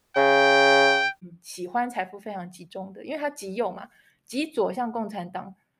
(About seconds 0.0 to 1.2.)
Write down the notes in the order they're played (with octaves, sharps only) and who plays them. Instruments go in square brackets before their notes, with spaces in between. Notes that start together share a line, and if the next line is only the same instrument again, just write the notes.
[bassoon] C#3 [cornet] G5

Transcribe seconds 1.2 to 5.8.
喜欢财富非常集中的，因为他极右嘛。极左像共产党，